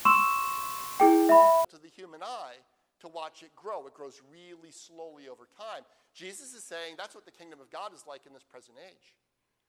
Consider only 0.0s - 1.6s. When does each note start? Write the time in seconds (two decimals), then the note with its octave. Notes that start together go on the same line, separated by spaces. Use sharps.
0.05 C6 C#6 E6 E7
1.00 E4 G#4 G5
1.29 E5 B5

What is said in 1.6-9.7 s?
to the human eye to watch it grow. It grows really slowly over time. Jesus is saying that's what the kingdom of God is like in this present age.